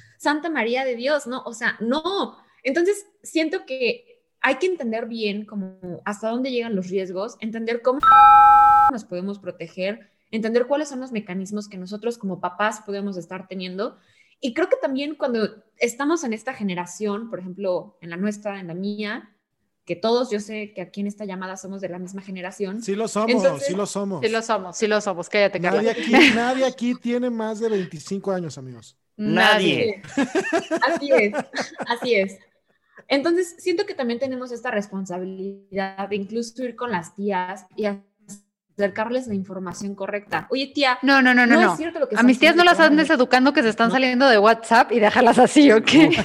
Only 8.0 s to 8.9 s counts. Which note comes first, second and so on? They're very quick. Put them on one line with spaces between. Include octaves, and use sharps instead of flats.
E6 G6 G#5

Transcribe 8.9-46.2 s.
nos podemos proteger, entender cuáles son los mecanismos que nosotros como papás podemos estar teniendo. Y creo que también cuando estamos en esta generación, por ejemplo, en la nuestra, en la mía, que todos, yo sé que aquí en esta llamada somos de la misma generación. Sí lo somos, Entonces- sí lo somos. Sí lo somos, sí lo somos, cállate, Carla. Nadie aquí, nadie aquí tiene más de 25 años, amigos. Nadie. Así es, así es. Entonces, siento que también tenemos esta responsabilidad de incluso ir con las tías y acercarles la información correcta. Oye, tía, No, no, no, no, no. es cierto lo que A mis tías no las a andes educando que se están saliendo de WhatsApp y déjalas así, ¿ok?